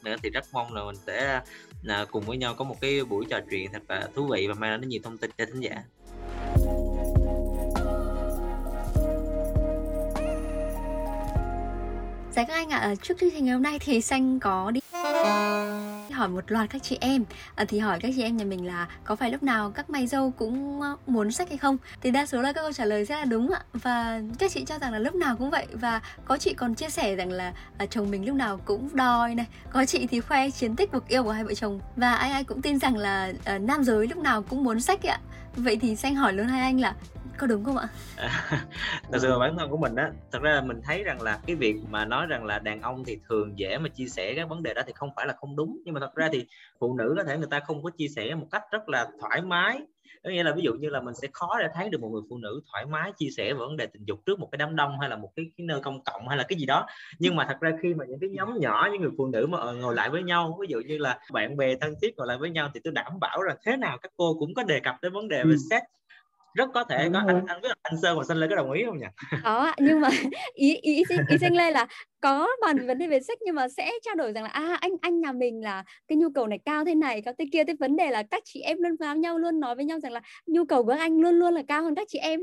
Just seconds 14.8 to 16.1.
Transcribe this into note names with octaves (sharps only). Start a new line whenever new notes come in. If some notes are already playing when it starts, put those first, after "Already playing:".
F4
D4
E4
G#3